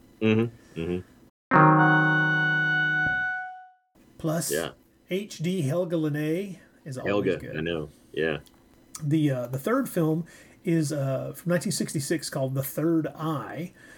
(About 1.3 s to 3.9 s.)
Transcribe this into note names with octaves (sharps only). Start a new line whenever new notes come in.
D#3 F#3 C4
F#5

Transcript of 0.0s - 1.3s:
Mm-hmm. Mm-hmm.